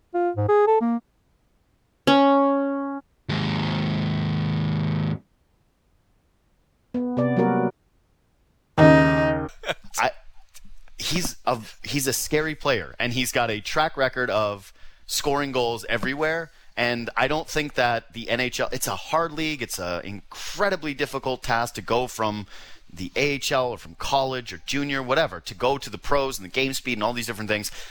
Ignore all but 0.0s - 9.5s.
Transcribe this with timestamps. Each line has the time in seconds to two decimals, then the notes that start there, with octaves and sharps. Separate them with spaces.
0.14 F4
0.37 G#2
0.48 G#4
0.67 A4
0.81 A#3
2.07 C#4
3.29 D#2 G#2
6.94 B3
7.17 C3 B3 D5
7.37 F#3 G3 A#3 F#4 A#4
8.78 D#2 C#3 D#4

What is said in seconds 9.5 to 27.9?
I, he's a he's a scary player, and he's got a track record of scoring goals everywhere. And I don't think that the NHL. It's a hard league. It's an incredibly difficult task to go from the AHL or from college or junior, whatever, to go to the pros and the game speed and all these different things.